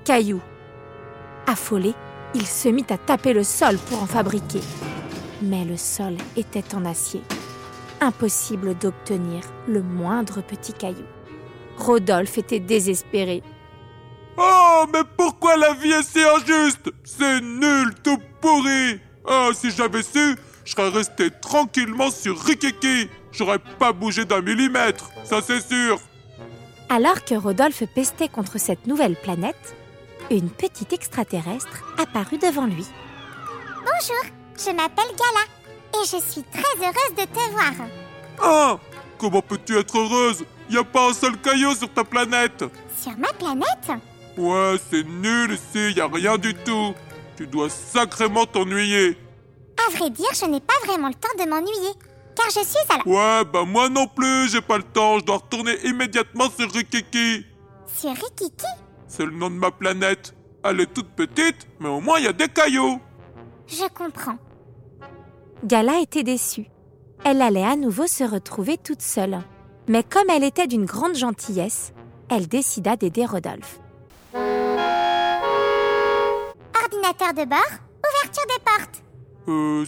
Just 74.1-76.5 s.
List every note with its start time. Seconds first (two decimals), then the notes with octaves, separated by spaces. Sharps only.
74.34 G#3 B3
74.77 F4 G#5
75.42 G#4 A#4 C#5